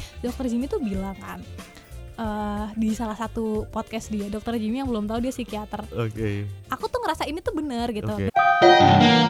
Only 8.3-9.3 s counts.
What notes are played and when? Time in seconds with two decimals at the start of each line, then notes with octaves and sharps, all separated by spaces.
8.36 F5 G5 D#6
8.62 F4 C#5 D#5 F#5
8.80 C2 G2 D4
9.00 E3 A#3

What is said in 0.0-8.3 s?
Dokter Jimmy tuh bilang kan eh, di salah satu podcast dia dokter Jimmy yang belum tahu dia psikiater. Oke. Aku tuh ngerasa ini tuh bener gitu Oke.